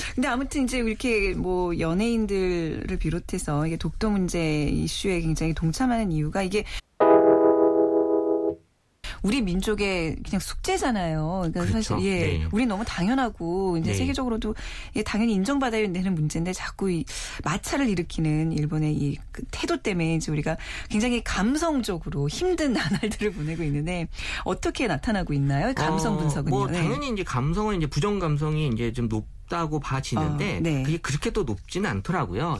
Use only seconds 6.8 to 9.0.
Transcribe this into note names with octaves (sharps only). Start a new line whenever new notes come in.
E4 G4 G#4 B4 D#5